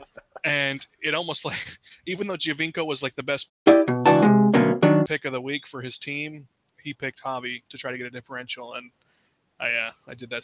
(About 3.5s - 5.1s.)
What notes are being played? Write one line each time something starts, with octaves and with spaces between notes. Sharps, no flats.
E4 G4 D5 D#5
B2
C#2 E3 D4 F#4 A5
C3 G#3
D2 B2 F#3 A#3 C#4
D#3 F#3 D4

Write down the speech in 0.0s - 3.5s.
And it almost like even though Giovinco was like the best